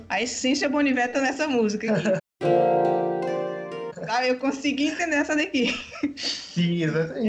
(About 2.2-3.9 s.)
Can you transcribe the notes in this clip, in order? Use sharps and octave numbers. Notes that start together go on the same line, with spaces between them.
D3 F3 A#3 G4
G4
C5
D5
A#4